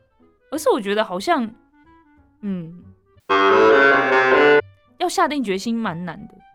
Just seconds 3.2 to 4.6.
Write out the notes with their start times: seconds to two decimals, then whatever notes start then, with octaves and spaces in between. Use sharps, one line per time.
3.29 G2
3.50 A2
3.71 C#3
3.92 C3
4.11 C3
4.32 D3